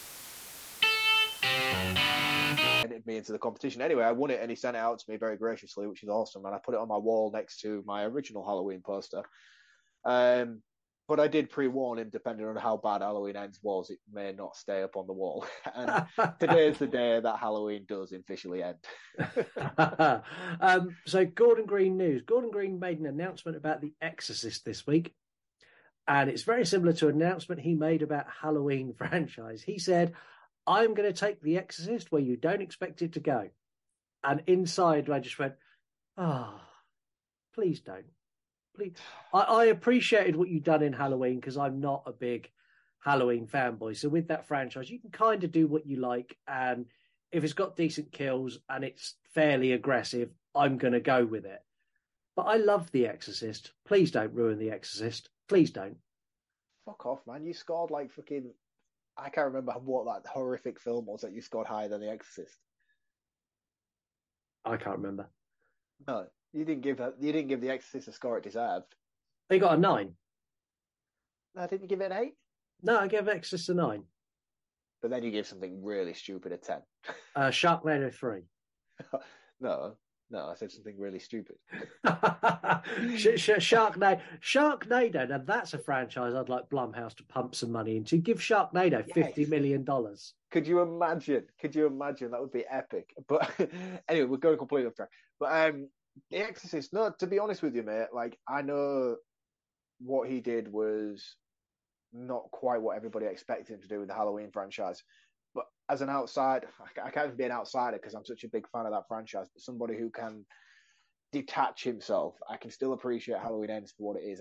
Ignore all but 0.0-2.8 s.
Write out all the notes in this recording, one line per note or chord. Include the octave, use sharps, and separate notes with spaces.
A4
C4 G4
F#2
D3 B3
B1 D#4